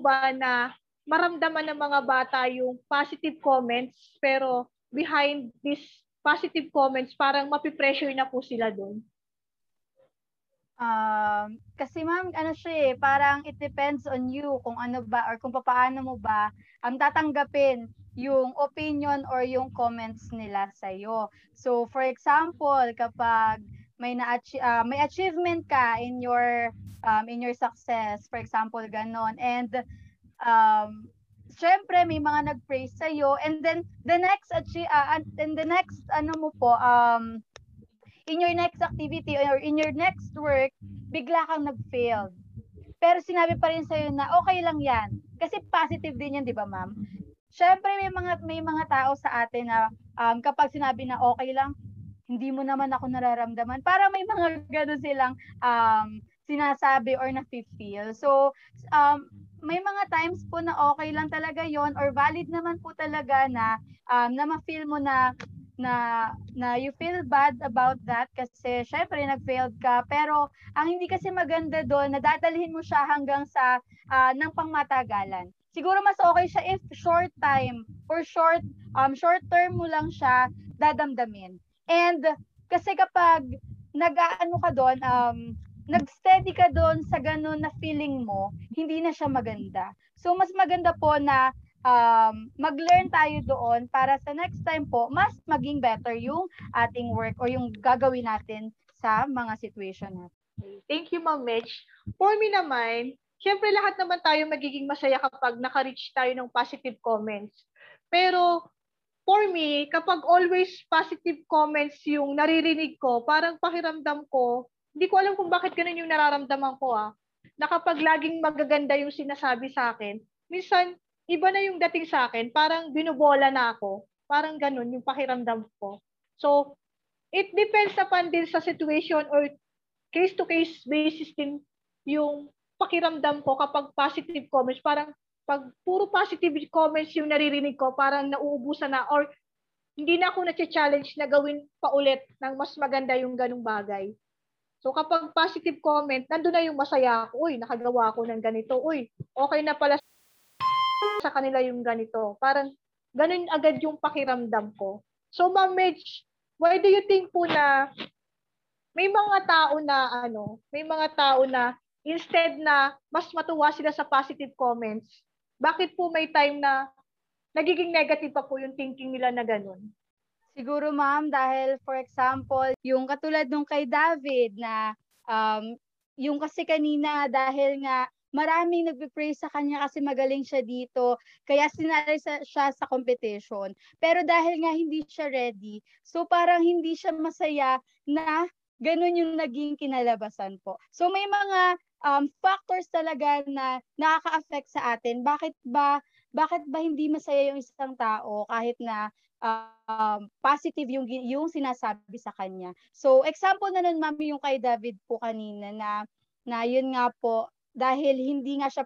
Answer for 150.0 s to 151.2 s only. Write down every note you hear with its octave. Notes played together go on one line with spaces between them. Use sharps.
C6
G#4